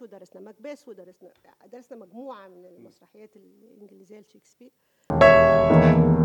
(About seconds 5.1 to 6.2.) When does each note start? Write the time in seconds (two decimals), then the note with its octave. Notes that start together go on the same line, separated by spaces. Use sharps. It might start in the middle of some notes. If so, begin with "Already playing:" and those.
Already playing: E1 D#2 D#3
5.21 C#5 E5
5.70 E1 E2 D#3 A#3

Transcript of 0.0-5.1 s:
ودرسنا ماكبيث ودرسنا درسنا مجموعة من المسرحيات الإنجليزية لشكسبير